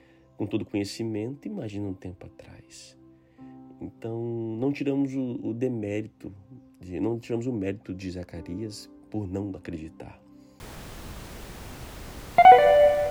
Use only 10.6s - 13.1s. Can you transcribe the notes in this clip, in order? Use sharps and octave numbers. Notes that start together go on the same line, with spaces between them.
F5
F#5
B4
D5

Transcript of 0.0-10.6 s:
com todo conhecimento, imagina um tempo atrás. Então, não tiramos o, o demérito, de, não tiramos o mérito de Zacarias por não acreditar.